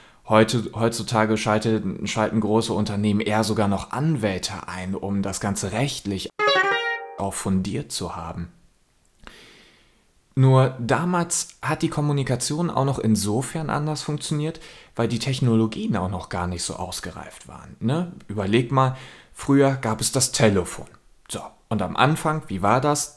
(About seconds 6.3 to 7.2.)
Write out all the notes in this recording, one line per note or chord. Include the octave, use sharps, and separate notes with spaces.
G#4
C#5
F#4
G4
A#4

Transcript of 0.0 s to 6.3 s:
Heute, heutzutage schalten, schalten große Unternehmen eher sogar noch Anwälte ein, um das Ganze rechtlich